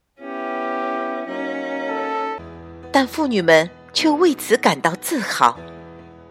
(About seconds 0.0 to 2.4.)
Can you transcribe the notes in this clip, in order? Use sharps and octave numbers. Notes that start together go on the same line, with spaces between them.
B3 C#4 E4 G4
F#3 A#3 C#4 D#4
A4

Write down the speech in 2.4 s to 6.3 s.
但妇女们却为此感到自豪。